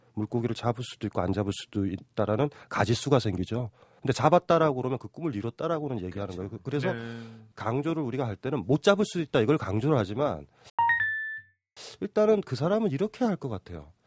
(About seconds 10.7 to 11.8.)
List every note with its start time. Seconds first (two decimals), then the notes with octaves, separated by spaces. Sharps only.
10.79 A#5
10.89 A#6
11.00 A6